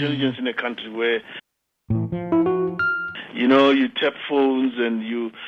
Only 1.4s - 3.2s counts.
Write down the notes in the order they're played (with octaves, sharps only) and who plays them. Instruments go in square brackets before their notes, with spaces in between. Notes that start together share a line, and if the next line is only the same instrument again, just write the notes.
[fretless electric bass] A2 E3
F3
[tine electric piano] E4
F#4
F6